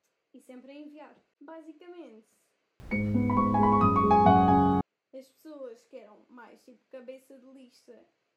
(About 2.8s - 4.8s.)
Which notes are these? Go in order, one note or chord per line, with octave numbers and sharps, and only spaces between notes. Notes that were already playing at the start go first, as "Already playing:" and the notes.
G#2 C#7
B3
B5
G#2 C#6
G#5
G#3 B5
C#6
F#2 D#6
C#6
G#3
G#5
F#2 F#5
C#3 G#5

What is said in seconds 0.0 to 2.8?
e sempre a enviar. Basicamente,